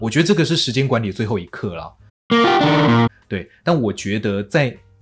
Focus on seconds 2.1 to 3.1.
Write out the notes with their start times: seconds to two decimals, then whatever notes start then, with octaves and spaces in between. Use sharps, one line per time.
2.32 A#3
2.44 F4 G4
2.61 D#3 D4
2.88 A#2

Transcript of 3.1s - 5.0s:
对。但我觉得在